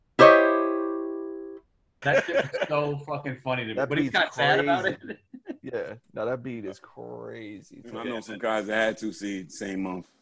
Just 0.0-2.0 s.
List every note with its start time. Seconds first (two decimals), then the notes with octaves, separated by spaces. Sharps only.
0.19 E4 G4 C5 C#5 D#5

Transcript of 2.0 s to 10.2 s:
that shit is so fucking funny to me. That but he's beat's kind of sad about it. Yeah, no, that beat is crazy. I know some guys that had two seeds same month